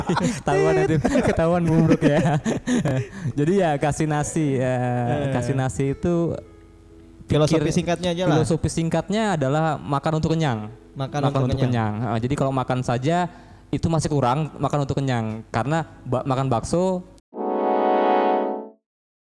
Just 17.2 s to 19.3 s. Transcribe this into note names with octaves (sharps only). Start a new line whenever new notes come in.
G#3 A3 B3 C#4 D#4 F#4